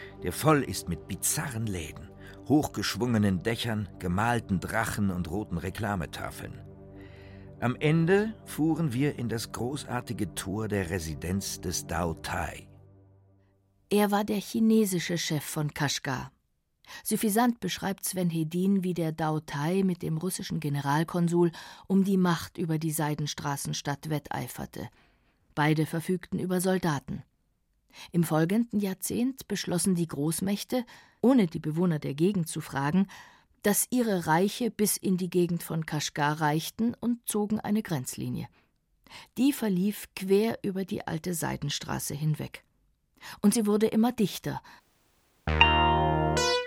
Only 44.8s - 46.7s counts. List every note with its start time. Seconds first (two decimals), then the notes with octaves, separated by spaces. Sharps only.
45.47 D#2
45.61 F4 A#5
46.37 B4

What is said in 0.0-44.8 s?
der voll ist mit bizarren Läden, hochgeschwungenen Dächern, gemalten Drachen und roten Reklametafeln. Am Ende fuhren wir in das großartige Tor der Residenz des Dao Tai. Er war der chinesische Chef von Kaschgar. Suffisant beschreibt Sven Hedin, wie der Dao Tai mit dem russischen Generalkonsul um die Macht über die Seidenstraßenstadt wetteiferte. Beide verfügten über Soldaten. Im folgenden Jahrzehnt beschlossen die Großmächte, ohne die Bewohner der Gegend zu fragen, dass ihre Reiche bis in die Gegend von Kaschgar reichten und zogen eine Grenzlinie. Die verlief quer über die alte Seidenstraße hinweg. Und sie wurde immer dichter,